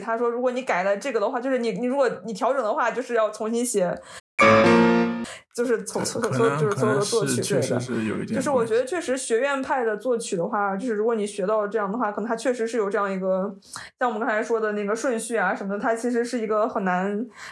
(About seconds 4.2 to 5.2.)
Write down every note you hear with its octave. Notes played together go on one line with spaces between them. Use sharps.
G#1 A2 C#5 D6 C#7 D7
F3 A#3